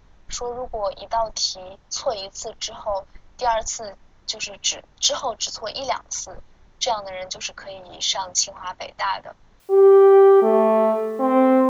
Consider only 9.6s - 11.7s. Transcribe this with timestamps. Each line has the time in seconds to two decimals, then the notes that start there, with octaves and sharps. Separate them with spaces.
9.70 G4
10.42 A3
11.20 C4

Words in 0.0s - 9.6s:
说如果一道题错一次之后，第二次就是只之后只错一两次，这样的人就是可以上清华北大的；